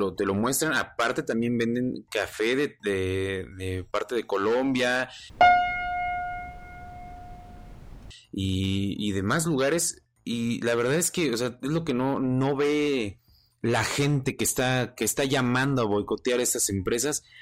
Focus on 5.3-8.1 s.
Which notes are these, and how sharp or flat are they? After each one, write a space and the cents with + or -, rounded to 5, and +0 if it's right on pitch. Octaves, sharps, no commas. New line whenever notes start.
F5 +40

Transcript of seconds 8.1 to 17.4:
y, y demás lugares y la verdad es que, o sea, es lo que no, no ve la gente que está, que está llamando a boicotear a estas empresas,